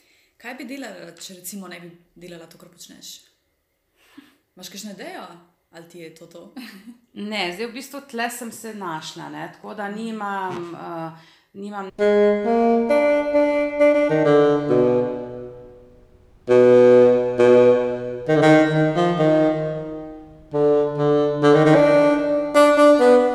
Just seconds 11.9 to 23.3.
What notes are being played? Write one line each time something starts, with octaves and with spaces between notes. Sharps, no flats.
G#3
A#3
D4
D4
D4
D4
D#3
D3
B2
B2
B2
D#3
D3
D#3
D#3
F3
D#3
D3
D3
D3
D#3
D#3
D4
D4
D4
B3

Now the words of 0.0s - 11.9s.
Kaj bi delala, če recimo ne bi delala to, kar počneš? Imáš kakšno idejo, ali ti je to to? ne, zdaj v bistvu tle sem se našla, ne? tako da nimam, uh, nimam